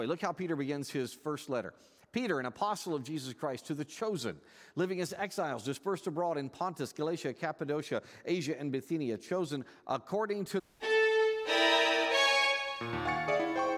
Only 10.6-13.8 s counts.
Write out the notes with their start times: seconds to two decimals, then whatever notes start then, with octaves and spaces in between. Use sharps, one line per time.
10.82 A4
11.47 E4 A#4 D5 G5 A#5 D#6
12.12 C#5 G#5 C#6
12.81 A#2
12.93 D#2
13.05 F5 F#5 G#5 C#6 A6 C#7
13.28 G#4 D5 E5 F5
13.40 E4
13.56 C5 G5 C#6